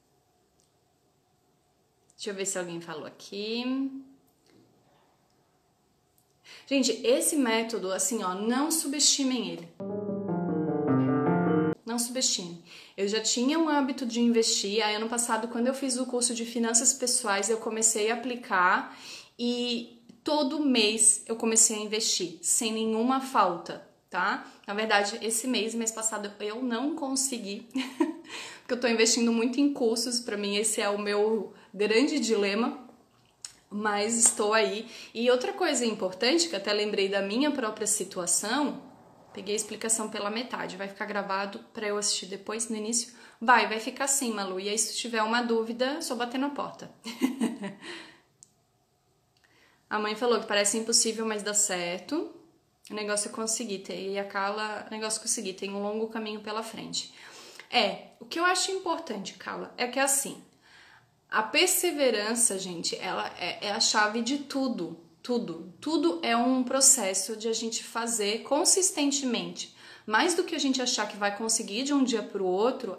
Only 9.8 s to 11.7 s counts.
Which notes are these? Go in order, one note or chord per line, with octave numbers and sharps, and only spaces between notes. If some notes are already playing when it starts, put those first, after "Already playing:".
Already playing: D3 G3
G#3
G3
F3
D#3
D3
C3
D3
F3
D#3